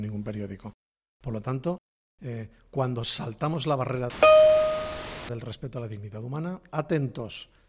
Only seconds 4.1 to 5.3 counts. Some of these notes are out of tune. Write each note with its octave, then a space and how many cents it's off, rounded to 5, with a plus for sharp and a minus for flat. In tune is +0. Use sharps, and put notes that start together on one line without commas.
D#5 -5